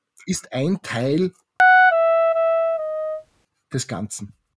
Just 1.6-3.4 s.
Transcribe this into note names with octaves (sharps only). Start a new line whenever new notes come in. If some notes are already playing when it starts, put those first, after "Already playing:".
Already playing: F#5
E5
E5
D#5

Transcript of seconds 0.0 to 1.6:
Ist ein Teil